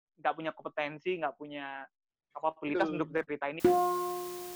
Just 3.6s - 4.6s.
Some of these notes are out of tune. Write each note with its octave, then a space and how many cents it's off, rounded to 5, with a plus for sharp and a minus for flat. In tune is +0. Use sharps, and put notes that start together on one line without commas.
F4 +35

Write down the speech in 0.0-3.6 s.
nggak punya kompetensi, nggak punya kapabilitas untuk ceritain